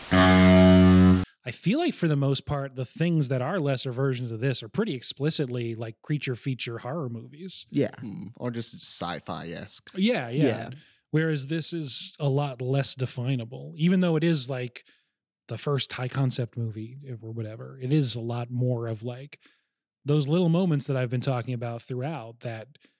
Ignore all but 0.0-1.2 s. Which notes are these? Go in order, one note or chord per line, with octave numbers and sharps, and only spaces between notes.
F#2